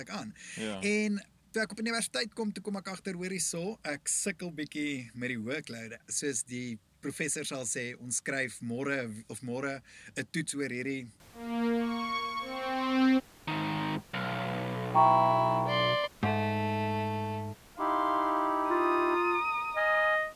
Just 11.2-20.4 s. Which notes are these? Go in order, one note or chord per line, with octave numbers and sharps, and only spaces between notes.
A#3
C#6
C4
G#2 D#3
B1
E4 G5 A#5 C#6
D5 C6
G#2 A3
D#4 E4 G4 F5 C6
F4 A#5 D#6
D#5 G#5 F6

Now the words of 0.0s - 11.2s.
ek aan? Ja. En toe ek op universiteit kom, toe kom ek agter hoor hierso, ek sukkel bietjie met die workload. Soos die professor sal sê, ons skryf môre of môre 'n toets oor hierdie